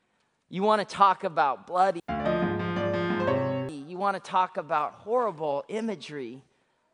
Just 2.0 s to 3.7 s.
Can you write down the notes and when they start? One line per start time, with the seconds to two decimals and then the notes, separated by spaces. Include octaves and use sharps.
2.08 D2 F5
2.20 D5
2.25 F3 D#5
2.42 G#2
2.59 F3
2.76 G#2 D5
2.93 F3
3.10 G#2
3.20 C5
3.27 C3 C#5